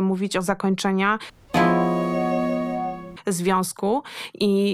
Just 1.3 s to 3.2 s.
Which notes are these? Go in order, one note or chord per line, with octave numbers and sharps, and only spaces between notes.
F3 G#3 B3 E4 C#5 D#5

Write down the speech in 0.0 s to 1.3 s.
mówić o zakończenia